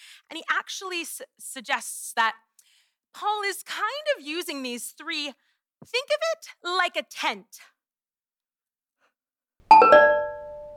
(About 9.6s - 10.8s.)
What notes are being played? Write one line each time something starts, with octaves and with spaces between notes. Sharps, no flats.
A5
B4
D5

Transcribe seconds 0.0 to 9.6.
And he actually su- suggests that Paul is kind of using these three, think of it like a tent.